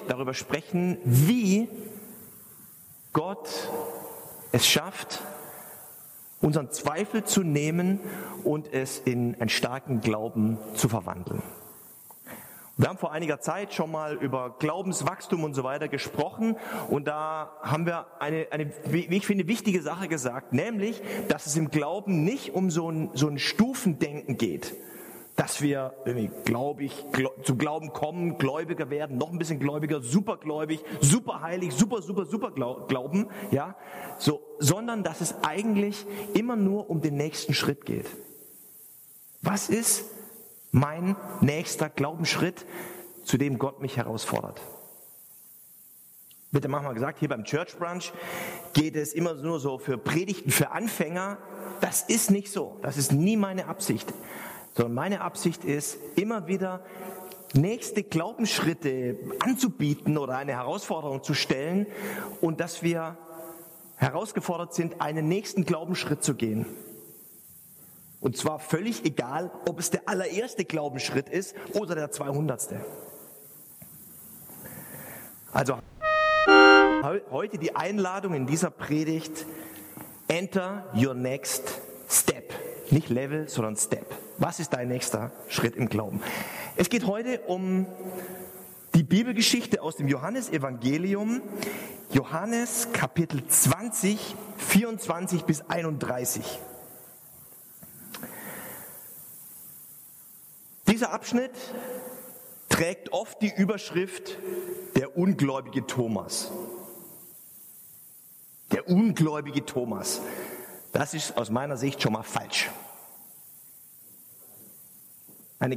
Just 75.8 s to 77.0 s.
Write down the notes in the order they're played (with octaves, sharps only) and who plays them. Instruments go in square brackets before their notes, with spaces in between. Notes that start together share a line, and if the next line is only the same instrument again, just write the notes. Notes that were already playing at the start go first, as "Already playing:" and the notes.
[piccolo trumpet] D#5
[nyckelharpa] D#4 C5 [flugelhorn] G4 [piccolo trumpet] F6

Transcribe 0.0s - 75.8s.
darüber sprechen, wie Gott es schafft, unseren Zweifel zu nehmen und es in einen starken Glauben zu verwandeln. Wir haben vor einiger Zeit schon mal über Glaubenswachstum und so weiter gesprochen und da haben wir eine, eine wie ich finde, wichtige Sache gesagt, nämlich, dass es im Glauben nicht um so ein, so ein Stufendenken geht dass wir irgendwie glaubig, glaub, zu Glauben kommen, Gläubiger werden, noch ein bisschen Gläubiger, supergläubig, super heilig, super, super, super Glauben, ja, so, sondern dass es eigentlich immer nur um den nächsten Schritt geht. Was ist mein nächster Glaubensschritt, zu dem Gott mich herausfordert? Wird ja manchmal gesagt, hier beim Church Brunch geht es immer nur so für Predigten für Anfänger. Das ist nicht so. Das ist nie meine Absicht sondern meine Absicht ist, immer wieder nächste Glaubensschritte anzubieten oder eine Herausforderung zu stellen und dass wir herausgefordert sind, einen nächsten Glaubensschritt zu gehen. Und zwar völlig egal, ob es der allererste Glaubensschritt ist oder der zweihundertste. Also